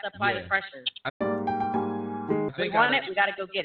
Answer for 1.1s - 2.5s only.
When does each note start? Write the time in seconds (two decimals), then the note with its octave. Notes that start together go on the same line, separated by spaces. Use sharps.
1.20 G#2 G3 A#3 D5
1.47 G5
1.60 G5
1.74 G#2 G3 A#3 G#5
2.29 D#3 G#3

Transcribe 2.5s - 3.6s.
We think want out it. We got to go get